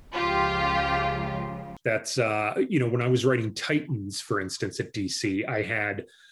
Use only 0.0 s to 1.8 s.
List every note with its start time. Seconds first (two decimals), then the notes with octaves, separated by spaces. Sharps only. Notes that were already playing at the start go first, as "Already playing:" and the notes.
0.14 C#2 C#3 F3 F4 G4